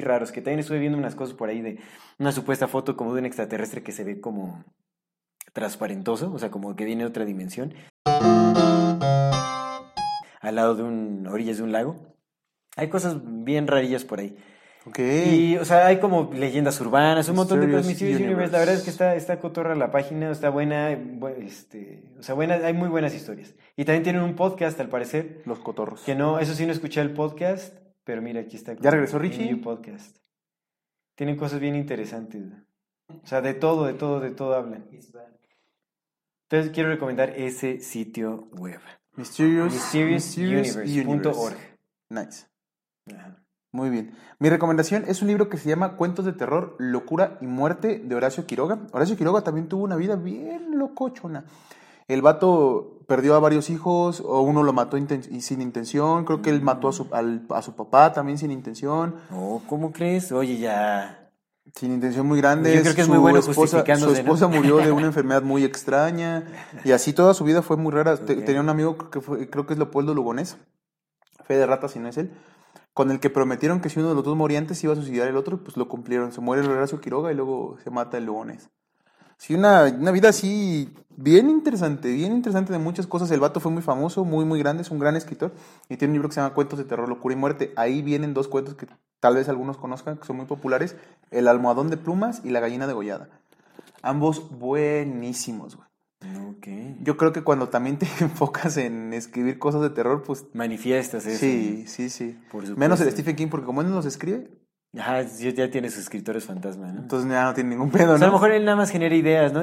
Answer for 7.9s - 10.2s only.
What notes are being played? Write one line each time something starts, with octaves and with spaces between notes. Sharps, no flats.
D3 F#5
A2 F3
F3 G#3 E4
C#3
C4 C5 D5
G#5